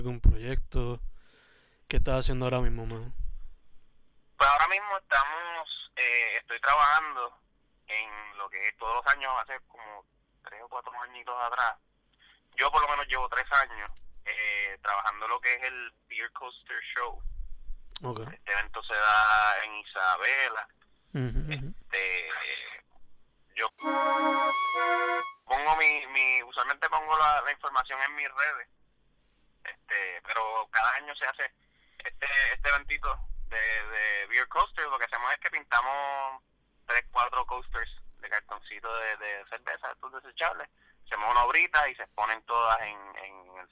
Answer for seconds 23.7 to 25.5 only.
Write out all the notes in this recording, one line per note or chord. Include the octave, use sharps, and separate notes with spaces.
C#4 D#4 C#6
F4 B4 F5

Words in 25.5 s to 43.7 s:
pongo mi, mi usualmente pongo la, la información en mis redes, este, pero cada año se hace este este eventito de, Beer Coaster. Lo que hacemos es que pintamos tres, cuatro coasters de cartoncito de, de cerveza, estos desechables. Hacemos una obrita y se ponen todas en, en el